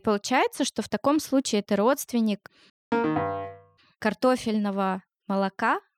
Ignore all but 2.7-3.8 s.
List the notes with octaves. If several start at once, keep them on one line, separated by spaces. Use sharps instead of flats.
A#3
D#3
G2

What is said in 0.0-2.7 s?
Получается, что в таком случае это родственник